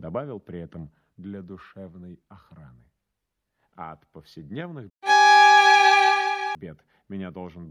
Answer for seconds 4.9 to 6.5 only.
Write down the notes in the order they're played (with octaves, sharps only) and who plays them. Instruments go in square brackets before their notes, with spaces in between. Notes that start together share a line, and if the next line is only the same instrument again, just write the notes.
[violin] G4 G#5